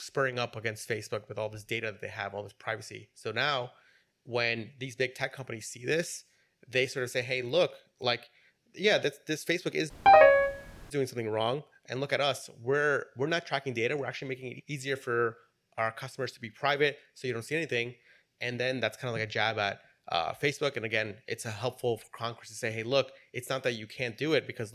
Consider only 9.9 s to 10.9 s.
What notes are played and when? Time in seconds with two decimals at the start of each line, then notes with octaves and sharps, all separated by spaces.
10.06 G5
10.13 D#5
10.21 C#5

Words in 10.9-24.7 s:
doing something wrong, and look at us. We're we're not tracking data. We're actually making it easier for our customers to be private so you don't see anything. And then that's kind of like a jab at uh, Facebook. And again, it's a helpful for Congress to say, hey, look, it's not that you can't do it because